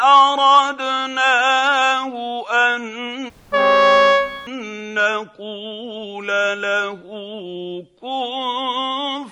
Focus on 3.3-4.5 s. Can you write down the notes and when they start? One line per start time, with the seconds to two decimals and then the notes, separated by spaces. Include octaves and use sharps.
3.52 G#3 C4 G4 C#5